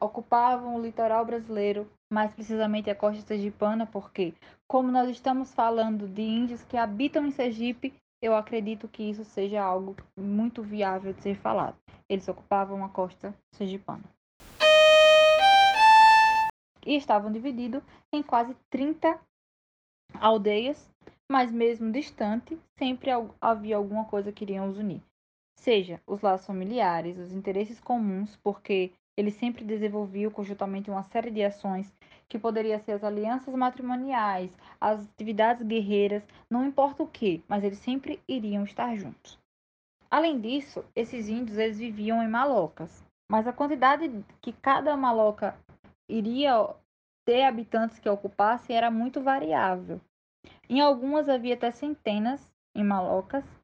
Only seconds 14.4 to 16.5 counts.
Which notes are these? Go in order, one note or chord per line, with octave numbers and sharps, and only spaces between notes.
D#5
G5
A5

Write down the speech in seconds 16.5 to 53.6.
e estavam divididos em quase 30 aldeias, mas mesmo distante, sempre havia alguma coisa que iriam os unir. Seja os laços familiares, os interesses comuns, porque ele sempre desenvolviam conjuntamente uma série de ações que poderia ser as alianças matrimoniais, as atividades guerreiras, não importa o que, mas eles sempre iriam estar juntos. Além disso, esses índios eles viviam em malocas, mas a quantidade que cada maloca iria ter habitantes que ocupassem era muito variável. Em algumas havia até centenas em malocas,